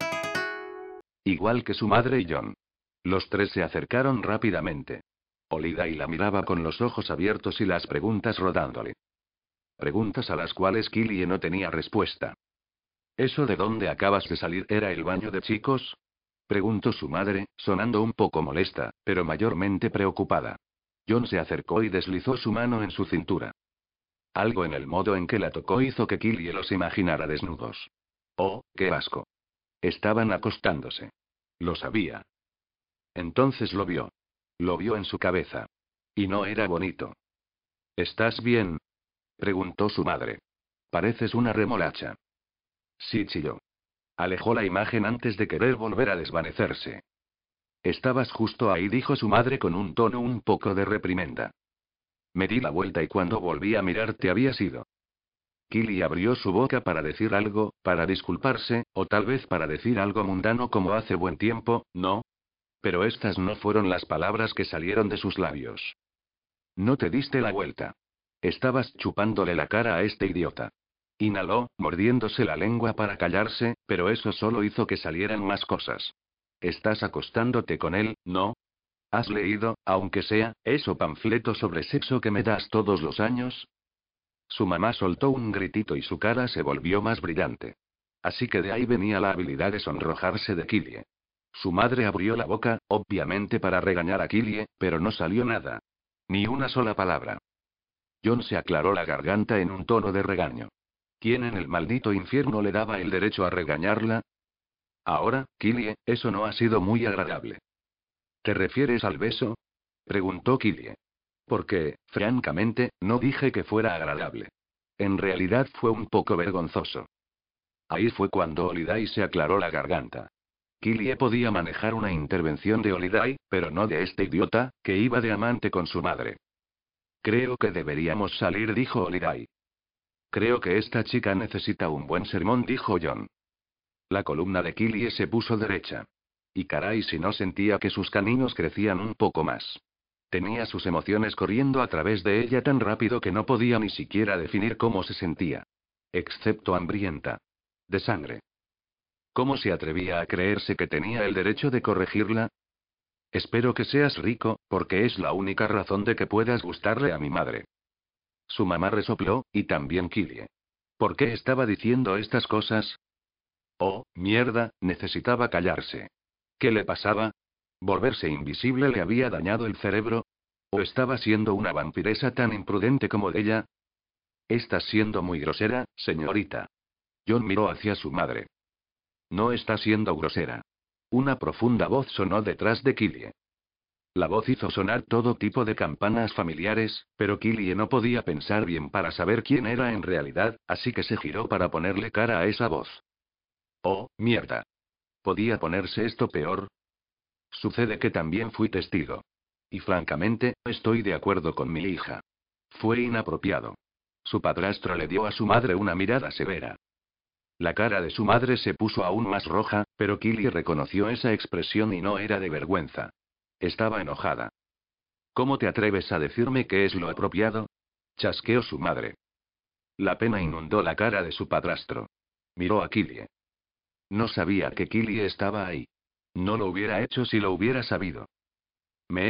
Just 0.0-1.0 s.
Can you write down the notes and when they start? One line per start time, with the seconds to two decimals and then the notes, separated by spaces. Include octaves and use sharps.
0.01 E4
0.12 G#4
0.23 G#4
0.35 F#4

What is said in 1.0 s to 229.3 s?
Igual que su madre y John. Los tres se acercaron rápidamente. Olida y la miraba con los ojos abiertos y las preguntas rodándole. Preguntas a las cuales Killie no tenía respuesta. ¿Eso de dónde acabas de salir era el baño de chicos? Preguntó su madre, sonando un poco molesta, pero mayormente preocupada. John se acercó y deslizó su mano en su cintura. Algo en el modo en que la tocó hizo que Killie los imaginara desnudos. Oh, qué asco. Estaban acostándose. Lo sabía. Entonces lo vio. Lo vio en su cabeza. Y no era bonito. ¿Estás bien? preguntó su madre. Pareces una remolacha. Sí, chilló. Alejó la imagen antes de querer volver a desvanecerse. Estabas justo ahí, dijo su madre con un tono un poco de reprimenda. Me di la vuelta y cuando volví a mirarte había sido. Killy abrió su boca para decir algo, para disculparse, o tal vez para decir algo mundano como hace buen tiempo, ¿no? Pero estas no fueron las palabras que salieron de sus labios. No te diste la vuelta. Estabas chupándole la cara a este idiota. Inhaló, mordiéndose la lengua para callarse, pero eso solo hizo que salieran más cosas. Estás acostándote con él, ¿no? ¿Has leído, aunque sea, eso panfleto sobre sexo que me das todos los años? Su mamá soltó un gritito y su cara se volvió más brillante. Así que de ahí venía la habilidad de sonrojarse de Killie. Su madre abrió la boca, obviamente para regañar a Killie, pero no salió nada. Ni una sola palabra. John se aclaró la garganta en un tono de regaño. ¿Quién en el maldito infierno le daba el derecho a regañarla? Ahora, Killie, eso no ha sido muy agradable. ¿Te refieres al beso? preguntó Killie. Porque, francamente, no dije que fuera agradable. En realidad fue un poco vergonzoso. Ahí fue cuando Oliday se aclaró la garganta. Killie podía manejar una intervención de Oliday, pero no de este idiota, que iba de amante con su madre. Creo que deberíamos salir, dijo Oliday. Creo que esta chica necesita un buen sermón, dijo John. La columna de Killie se puso derecha. Y caray si no sentía que sus caninos crecían un poco más. Tenía sus emociones corriendo a través de ella tan rápido que no podía ni siquiera definir cómo se sentía. Excepto hambrienta. De sangre. ¿Cómo se atrevía a creerse que tenía el derecho de corregirla? Espero que seas rico, porque es la única razón de que puedas gustarle a mi madre. Su mamá resopló, y también Killie. ¿Por qué estaba diciendo estas cosas? Oh, mierda, necesitaba callarse. ¿Qué le pasaba? ¿Volverse invisible le había dañado el cerebro? ¿O estaba siendo una vampiresa tan imprudente como ella? Estás siendo muy grosera, señorita. John miró hacia su madre. No está siendo grosera. Una profunda voz sonó detrás de Killie. La voz hizo sonar todo tipo de campanas familiares, pero Killie no podía pensar bien para saber quién era en realidad, así que se giró para ponerle cara a esa voz. Oh, mierda. ¿Podía ponerse esto peor? Sucede que también fui testigo. Y francamente, estoy de acuerdo con mi hija. Fue inapropiado. Su padrastro le dio a su madre una mirada severa. La cara de su madre se puso aún más roja, pero Killy reconoció esa expresión y no era de vergüenza. Estaba enojada. ¿Cómo te atreves a decirme qué es lo apropiado? Chasqueó su madre. La pena inundó la cara de su padrastro. Miró a Killie. No sabía que Killie estaba ahí. No lo hubiera hecho si lo hubiera sabido. Me